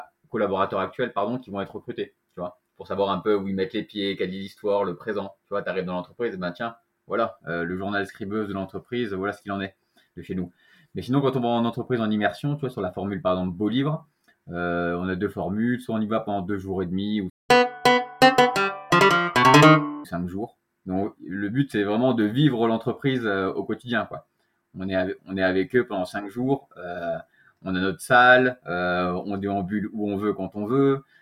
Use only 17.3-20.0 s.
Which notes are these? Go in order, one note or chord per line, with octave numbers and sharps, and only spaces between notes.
B3
B3
C4
B3
G3
F3
G3
F3
B2
C3
D3
D#3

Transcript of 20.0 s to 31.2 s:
cinq jours. Donc le but c'est vraiment de vivre l'entreprise euh, au quotidien, quoi. On est avec, on est avec eux pendant cinq jours. on a notre salle, on déambule où on veut quand on veut.